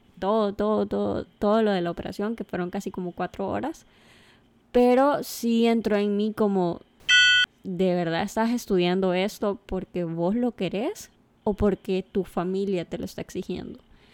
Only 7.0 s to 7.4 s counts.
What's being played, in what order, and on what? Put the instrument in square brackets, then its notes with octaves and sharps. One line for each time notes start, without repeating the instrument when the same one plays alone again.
[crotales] F#6 B6 E7 G7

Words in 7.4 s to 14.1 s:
¿de verdad estás estudiando esto porque vos lo querés o porque tu familia te lo está exigiendo?